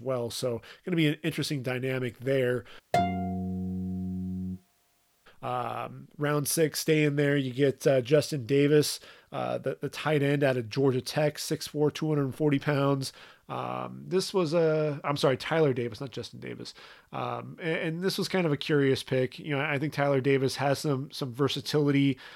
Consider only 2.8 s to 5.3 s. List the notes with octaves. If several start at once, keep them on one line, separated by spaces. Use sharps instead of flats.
C#2 F#2 F5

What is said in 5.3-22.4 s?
Um, round six, stay in there, you get uh, Justin Davis, uh, the the tight end out of Georgia Tech, 6'4", 240 pounds. Um, this was a, I'm sorry, Tyler Davis, not Justin Davis. Um, and, and, this was kind of a curious pick. You know, I think Tyler Davis has some some versatility